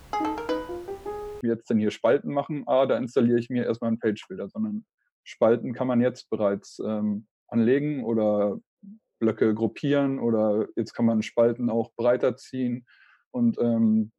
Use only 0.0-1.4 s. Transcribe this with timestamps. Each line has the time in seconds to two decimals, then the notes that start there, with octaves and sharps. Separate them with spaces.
0.13 G#4
0.20 D#4
0.25 A4
0.38 A#4
0.49 D#4 B4
0.69 F4
0.88 G4
1.06 G#4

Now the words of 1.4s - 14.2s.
mir jetzt denn hier Spalten machen? Ah, da installiere ich mir erstmal einen Page-Builder, sondern Spalten kann man jetzt bereits ähm, anlegen oder Blöcke gruppieren oder jetzt kann man Spalten auch breiter ziehen. Und ähm,